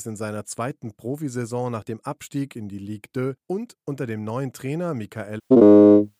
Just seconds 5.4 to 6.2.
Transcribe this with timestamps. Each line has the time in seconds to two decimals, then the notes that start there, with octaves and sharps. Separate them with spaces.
5.51 C3
5.56 A#2
5.61 G#2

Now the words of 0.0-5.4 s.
in seiner zweiten Profisaison nach dem Abstieg in die Ligue 2 und unter dem neuen Trainer Michael